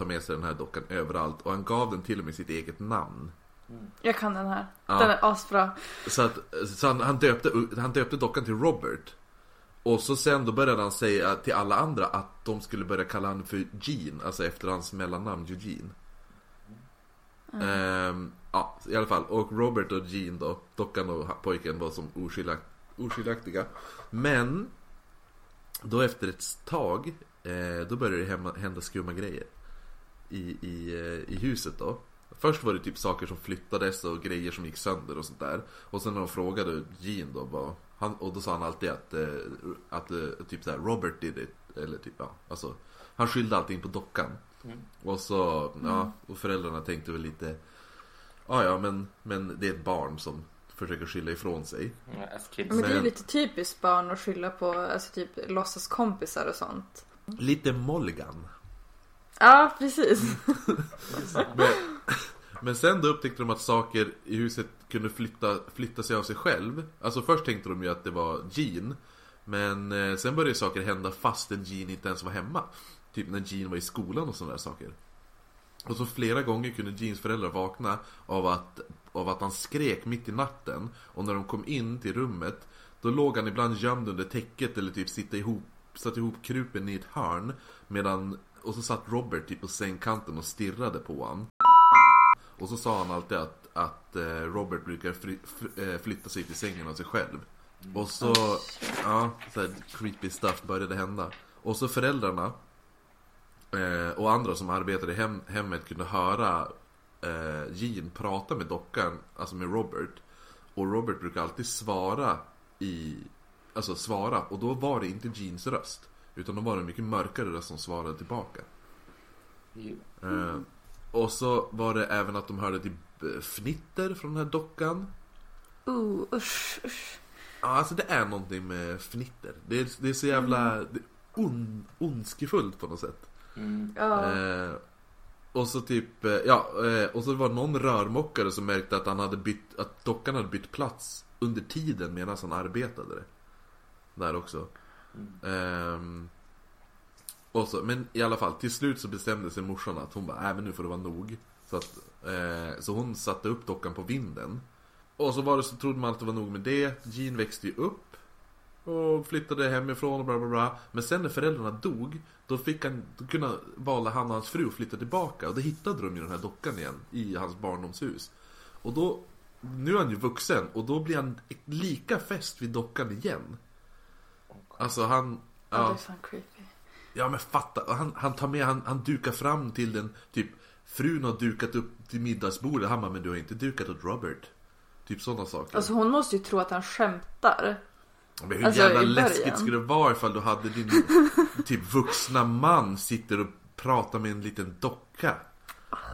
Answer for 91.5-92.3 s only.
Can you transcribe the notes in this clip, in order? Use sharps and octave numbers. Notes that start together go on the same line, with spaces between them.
B5 E6
B5 C6 D#6 F6 C7 D7